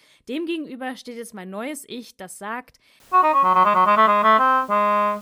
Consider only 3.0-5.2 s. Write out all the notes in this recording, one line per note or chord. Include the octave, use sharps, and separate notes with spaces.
F#4
D#4
C#4
F#3
F#3
G#3
F#3
G#3
A3
G#3
A3
C4
G#3